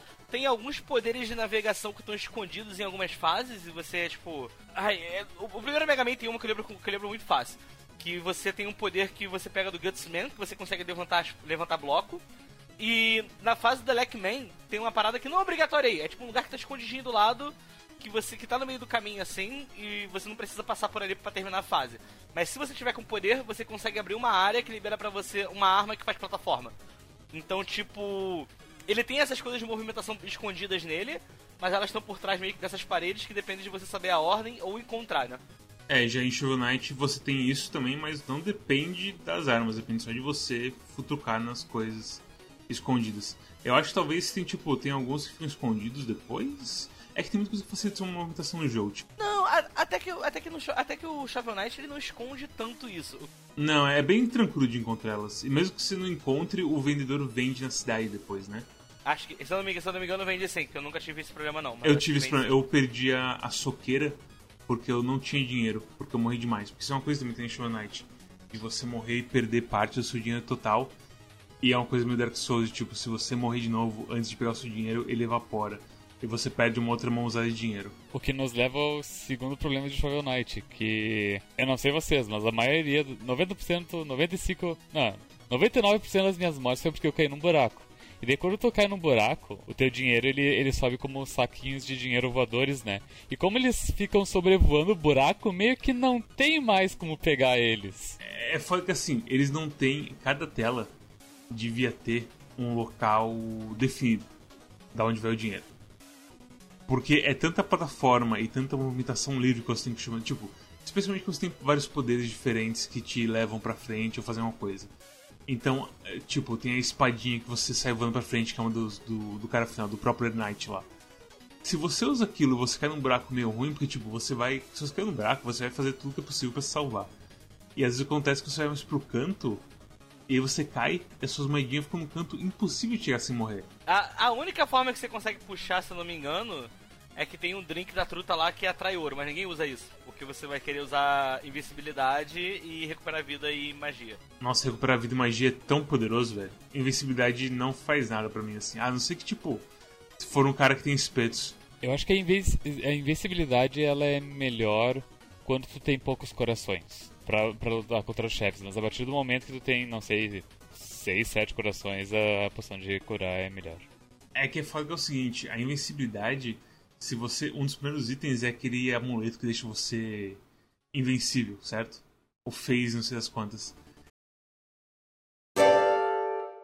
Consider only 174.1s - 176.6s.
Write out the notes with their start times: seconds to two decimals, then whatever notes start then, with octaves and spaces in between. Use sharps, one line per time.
175.56 G4 A4 C#5 D5 F5